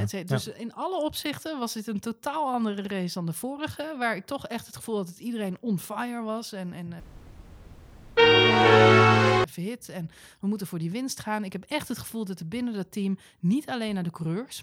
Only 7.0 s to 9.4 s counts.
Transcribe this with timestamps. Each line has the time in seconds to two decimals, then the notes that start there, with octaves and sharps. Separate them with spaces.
8.17 A2 D#3 F#4 A#4
8.64 C#4 A4
9.03 F#4 G#4 C5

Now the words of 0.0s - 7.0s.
en et cetera. Ja. Dus in alle opzichten was dit een totaal andere race dan de vorige. Waar ik toch echt het gevoel had dat iedereen on fire was en, en eh,